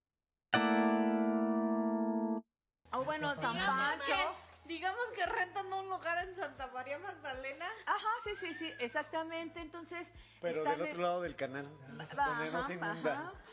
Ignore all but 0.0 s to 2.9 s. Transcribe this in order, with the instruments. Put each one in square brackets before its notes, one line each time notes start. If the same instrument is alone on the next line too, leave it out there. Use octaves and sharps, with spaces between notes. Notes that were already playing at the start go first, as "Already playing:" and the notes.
[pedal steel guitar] A3 A#3 E4 D5 F#5